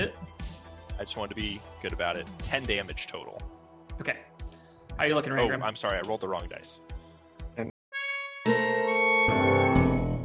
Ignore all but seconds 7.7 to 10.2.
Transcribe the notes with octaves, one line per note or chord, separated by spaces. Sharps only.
C#5
A3 A#4 C5 A#5
C#6
G2 C3 E3
E1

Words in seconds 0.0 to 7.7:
it. I just wanted to be good about it. Ten damage total. Okay. How are you looking, Oh, Rangrim? I'm sorry, I rolled the wrong dice. And